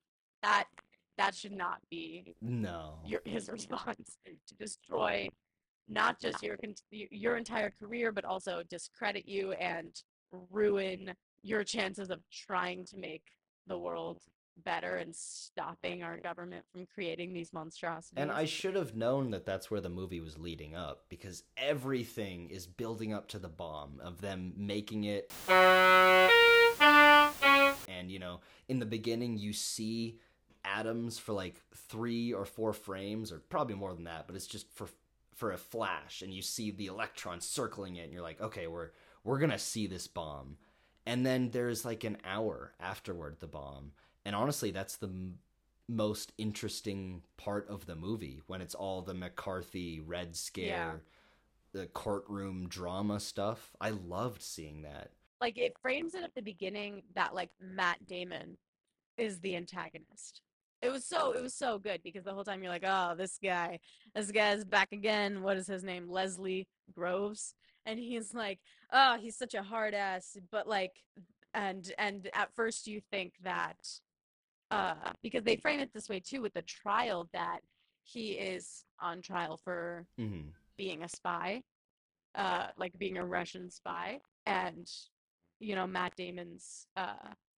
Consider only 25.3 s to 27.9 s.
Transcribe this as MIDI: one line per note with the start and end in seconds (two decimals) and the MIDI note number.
25.49 26.26 54
26.29 26.66 70
26.81 27.24 62
27.43 27.67 61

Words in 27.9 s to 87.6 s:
And, you know, in the beginning, you see atoms for like three or four frames, or probably more than that, but it's just for for a flash and you see the electrons circling it and you're like okay we're we're gonna see this bomb and then there's like an hour afterward the bomb. And honestly that's the m- most interesting part of the movie when it's all the mccarthy red scare the courtroom drama stuff. I loved seeing that. Like it frames it at the beginning that like Matt Damon is the antagonist. It was so it was so good because the whole time you're like, oh, this guy, this guy's back again. What is his name? Leslie Groves, and he's like, oh, he's such a hard ass, but like, and and at first you think that, uh, because they frame it this way too with the trial that he is on trial for hmm being a spy, uh, like being a Russian spy, and you know Matt Damon's uh,